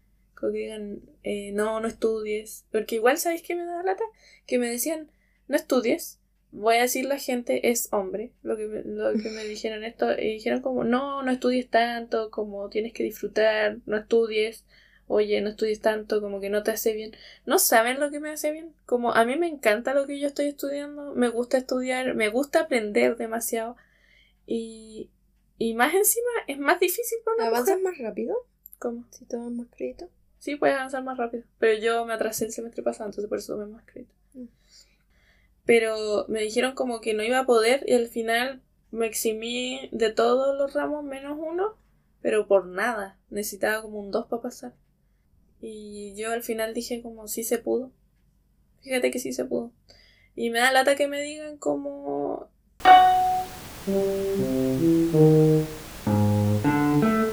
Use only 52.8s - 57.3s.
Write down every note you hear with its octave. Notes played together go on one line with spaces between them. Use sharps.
F#4 F#5
G3
C3
E3
D#3
G#2
D3
A3